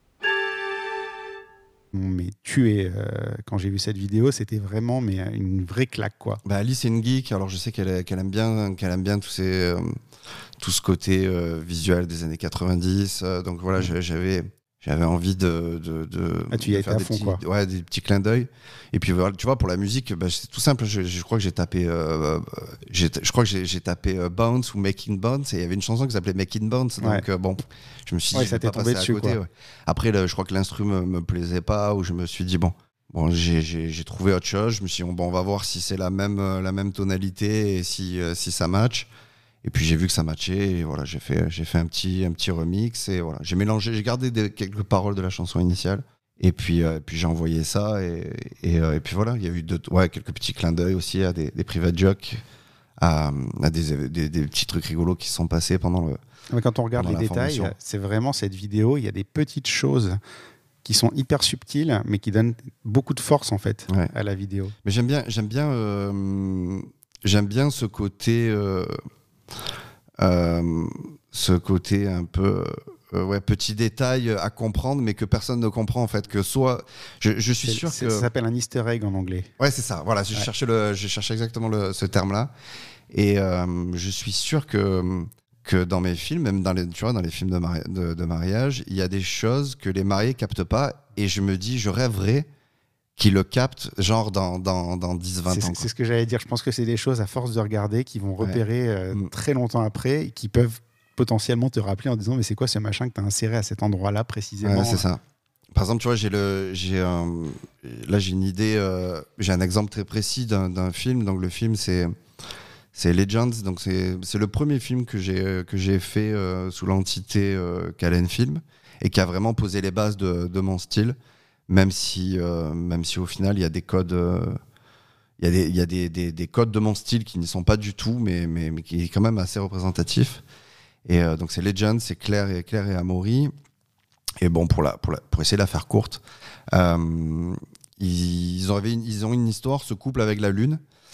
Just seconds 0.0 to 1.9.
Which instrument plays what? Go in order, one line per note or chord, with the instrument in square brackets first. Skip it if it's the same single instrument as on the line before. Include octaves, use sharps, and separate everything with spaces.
[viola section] G4 A4 A5 [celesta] G#6 F7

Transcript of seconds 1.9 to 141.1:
m'ont tué euh, quand j'ai vu cette vidéo, c'était vraiment mais, une vraie claque quoi. Bah, Alice est une geek, alors je sais qu'elle aime bien, qu'elle aime bien tous ces, euh, tout ce côté euh, visuel des années 90. euh, donc voilà, j'ai- j'avais, j'avais envie de, de, de- Ah, tu y de faire des fond, petits, quoi. Ouais, des petits clins d'œil. Et puis tu vois, pour la musique, bah, c'est tout simple. Je, je crois que j'ai tapé, euh, euh, je crois que j'ai, tapé euh, Bounce ou Making Bounce, et il y avait une chanson qui s'appelait Making Bounce. Donc euh, bon, je me suis dit, Ouais, je ça vais t'est pas tombé passer à côté. ouais. Après, là, je crois que l'instru me, me plaisait pas, ou je me suis dit bon. Bon, j'ai- j'ai j'ai trouvé autre chose. Je me suis dit, bon, on va voir si c'est la même, la même tonalité et si, si ça match. Et puis j'ai vu que ça matchait et voilà, j'ai fait, j'ai fait un petit, un petit remix et voilà, j'ai mélangé, j'ai gardé des- quelques paroles de la chanson initiale et puis, euh, puis j'ai envoyé ça et, et, euh, et puis voilà, il y a eu deux, ouais, quelques petits clins d'œil aussi à des, des private jokes, à, à des, des, des petits trucs rigolos qui se sont passés pendant le. Mais quand on regarde les détails, c'est vraiment cette vidéo, il y a des petites choses qui sont hyper subtiles, mais qui donnent beaucoup de force en fait Ouais. à la vidéo. Mais j'aime bien, j'aime bien, euh, j'aime bien ce côté, ce côté un peu, euh, ouais, petit détail à comprendre, mais que personne ne comprend en fait. Que soit, je, je suis sûr que, Ça s'appelle un easter egg en anglais. ouais, c'est ça. Voilà, je Ouais. cherchais le, je cherchais exactement le, ce terme-là, et euh, je suis sûr que que dans mes films, même dans les, tu vois, dans les films de, mari- de, de mariage, il y a des choses que les mariés captent pas, et je me dis, je rêverais qu'ils le captent, genre dans, dans, dans 10, 20 C'est ans. c'est ce que j'allais dire. Je pense que c'est des choses à force de regarder qui vont repérer euh, Mm. très longtemps après et qui peuvent potentiellement te rappeler en disant mais c'est quoi ce machin que tu as inséré à cet endroit-là précisément c'est ça. Par exemple, tu vois, j'ai le, j'ai un- là j'ai une idée, euh, j'ai un exemple très précis d'un d'un film. Donc le film c'est c'est Legends. Donc c'est c'est le premier film que j'ai que j'ai fait euh, sous l'entité euh, Calen Film et qui a vraiment posé les bases de, de mon style, même si euh, même si au final il y a des codes. euh, il y a, des, codes de mon style qui n'y sont pas du tout, mais, qui est quand même assez représentatif. Et euh, donc c'est Legends, c'est Claire et, Claire et Amaury. Et bon, pour, essayer de la faire courte, ils, ont, une, ils ont une histoire, ce couple avec la Lune,